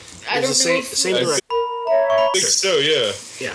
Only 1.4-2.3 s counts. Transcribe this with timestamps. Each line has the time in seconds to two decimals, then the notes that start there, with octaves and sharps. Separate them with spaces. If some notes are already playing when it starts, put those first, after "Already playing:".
1.50 A#4 B5
1.87 C#5 E5 A#5
2.10 C#6
2.18 B5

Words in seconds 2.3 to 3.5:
think so. Yeah. yeah.